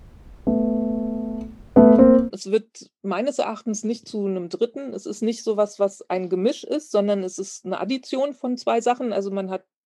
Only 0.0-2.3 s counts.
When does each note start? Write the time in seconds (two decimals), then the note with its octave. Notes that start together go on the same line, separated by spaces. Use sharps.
0.47 A3 B3
1.76 A3 B3
1.98 A#3 C4